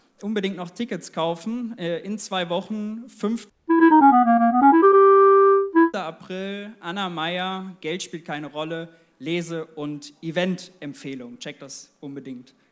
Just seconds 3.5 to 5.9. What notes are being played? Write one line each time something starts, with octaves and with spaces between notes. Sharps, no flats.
E4
E4
D#4
C#4
B3
A#3
A#3
B3
C#4
E4
G4
G4
E4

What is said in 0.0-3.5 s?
unbedingt noch Tickets kaufen. Äh, in zwei Wochen, 5.